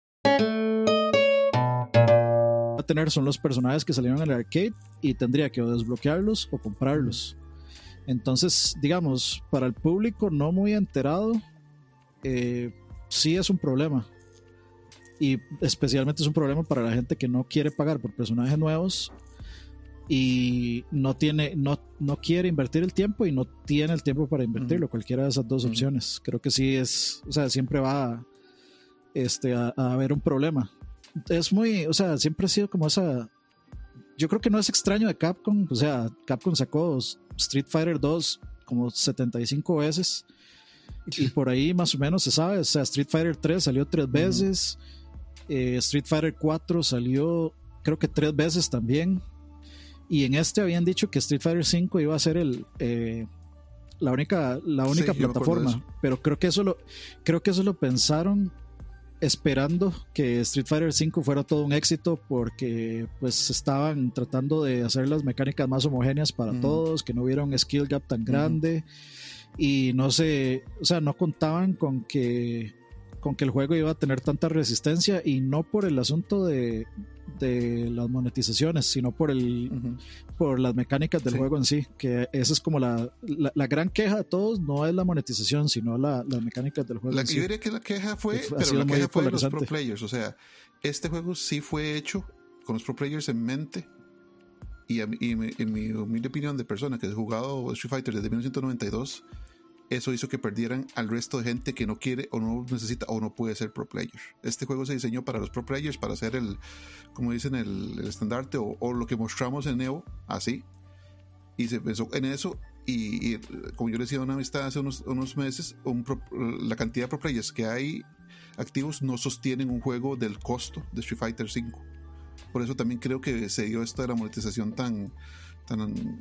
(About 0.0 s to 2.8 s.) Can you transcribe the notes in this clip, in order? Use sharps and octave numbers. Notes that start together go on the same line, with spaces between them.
C#4
A3
D#5
C#5
B2
A#2
A#2